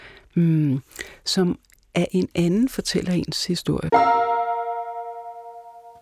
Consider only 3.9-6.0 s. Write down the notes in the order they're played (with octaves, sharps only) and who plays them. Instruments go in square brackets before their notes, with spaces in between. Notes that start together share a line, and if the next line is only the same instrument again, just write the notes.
[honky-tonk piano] A#4 F5 E6